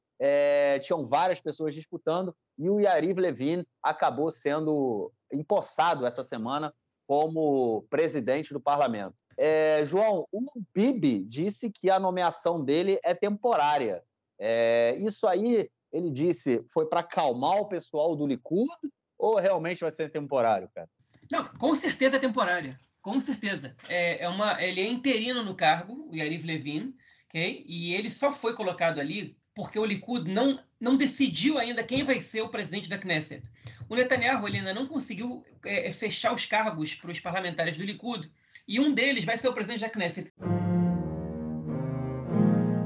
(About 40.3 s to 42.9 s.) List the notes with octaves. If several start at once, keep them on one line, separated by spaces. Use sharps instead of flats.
G1 G#2 F3
D#2
D#2 C3
A#2 D#3 F3 G#3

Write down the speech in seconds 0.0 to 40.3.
É, tinham várias pessoas disputando e o Yariv Levin acabou sendo empossado essa semana como presidente do parlamento. É, João, o Bibi disse que a nomeação dele é temporária. É, isso aí, ele disse, foi para acalmar o pessoal do Likud ou realmente vai ser temporário, cara? Não, com certeza é temporária. Com certeza. É, é uma, ele é interino no cargo, o Yariv Levin, okay? e ele só foi colocado ali porque o Likud não, não decidiu ainda quem vai ser o presidente da Knesset. O Netanyahu ele ainda não conseguiu é, é fechar os cargos para os parlamentares do Likud, e um deles vai ser o presidente da Knesset.